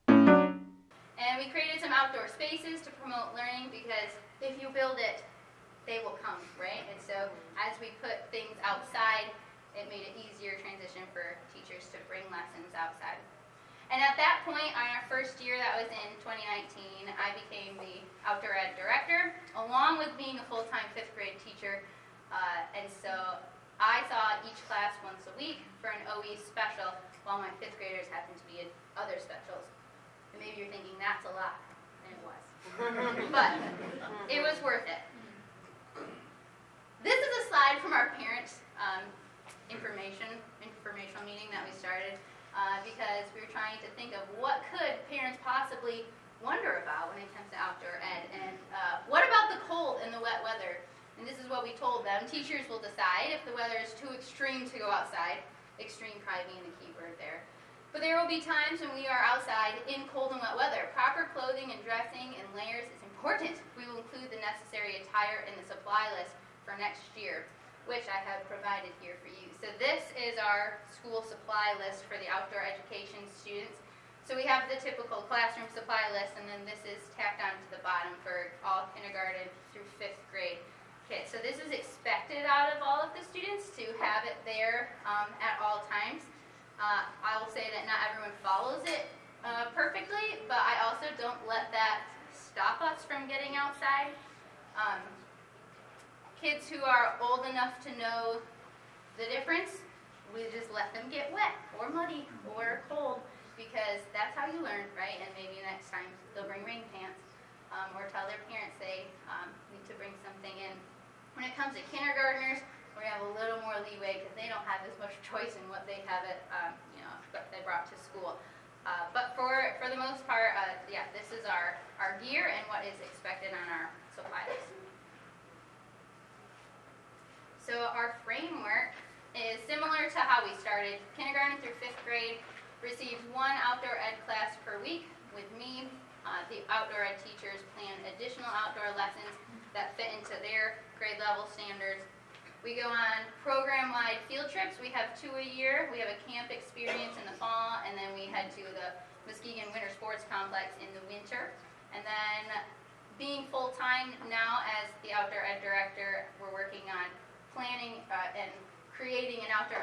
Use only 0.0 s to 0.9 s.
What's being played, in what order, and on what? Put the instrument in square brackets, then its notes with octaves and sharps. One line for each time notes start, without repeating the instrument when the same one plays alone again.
[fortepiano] A2 C#4
F#3 D4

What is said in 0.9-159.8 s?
And we created some outdoor spaces to promote learning because if you build it, they will come, right? And so as we put things outside, it made it easier transition for teachers to bring lessons outside. And at that point, on our first year, that was in 2019, I became the outdoor ed director, along with being a full-time fifth grade teacher. Uh, and so I saw each class once a week for an OE special, while my fifth graders happened to be in other specials. And maybe you're thinking that's a lot, and it was. but it was worth it. This is a slide from our parents' um, information informational meeting that we started uh, because we were trying to think of what could parents possibly wonder about when it comes to outdoor ed, and uh, what about the cold and the wet weather? And this is what we told them. Teachers will decide if the weather is too extreme to go outside. Extreme probably being the key word there. But there will be times when we are outside in cold and wet weather. Proper clothing and dressing and layers is important. We will include the necessary attire in the supply list for next year, which I have provided here for you. So this is our school supply list for the outdoor education students. So we have the typical classroom supply list, and then this is tacked on to the bottom for all kindergarten through fifth grade kids. So this is expected out of all of the students to have it there um, at all times. Uh, I will say that not everyone follows it uh, perfectly, but I also don't let that stop us from getting outside. Um, kids who are old enough to know the difference, we just let them get wet or muddy or cold because that's how you learn, right? And maybe next time they'll bring rain pants um, or tell their parents they um, need to bring something in. When it comes to kindergartners, we have a little more leeway because they don't have as much choice in what they have it, um, you know, what they brought to school. Uh, but for, for the most part, uh, yeah, this is our, our gear and what is expected on our supplies. So our framework is similar to how we started. Kindergarten through fifth grade receives one outdoor ed class per week with me. Uh, the outdoor ed teachers plan additional outdoor lessons that fit into their grade level standards. We go on program-wide field trips. We have two a year. We have a camp experience in the fall, and then we head to the Muskegon Winter Sports Complex in the winter. And then being full-time now as the outdoor ed director, we're working on planning uh, and creating an outdoor